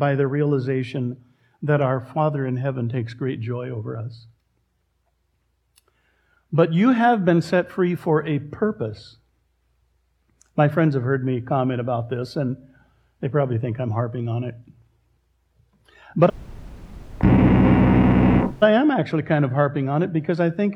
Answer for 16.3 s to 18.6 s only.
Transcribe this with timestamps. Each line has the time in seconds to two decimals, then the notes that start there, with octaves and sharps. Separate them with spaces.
17.23 B1 G2 C3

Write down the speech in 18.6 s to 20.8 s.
I am actually kind of harping on it because I think